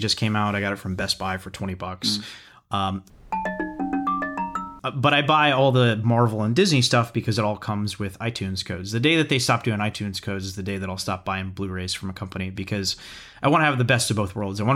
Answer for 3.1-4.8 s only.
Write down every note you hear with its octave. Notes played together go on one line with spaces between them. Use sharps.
A5
D#5
D#4
C#4
C#4
D6
D#5
A#5
E6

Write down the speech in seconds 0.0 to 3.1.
just came out. I got it from Best Buy for 20 bucks. Mm. Um,